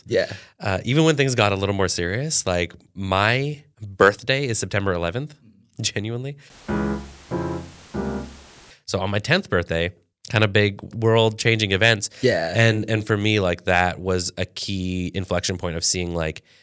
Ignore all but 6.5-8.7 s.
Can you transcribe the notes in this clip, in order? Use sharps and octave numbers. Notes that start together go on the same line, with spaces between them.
C#2 C#3 E3 G#3
F2 C#3 F3 C4 E4
C#2 C3 G3 A#3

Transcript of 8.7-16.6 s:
So on my 10th birthday, kind of big world changing events. Yeah. And and for me, like that was a key inflection point of seeing like